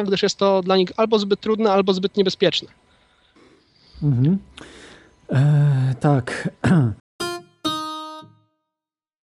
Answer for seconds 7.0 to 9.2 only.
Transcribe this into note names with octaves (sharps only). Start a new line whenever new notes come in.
F4
D#4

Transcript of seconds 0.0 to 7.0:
gdyż jest to dla nich albo zbyt trudne, albo zbyt niebezpieczne. Mhm. E, tak.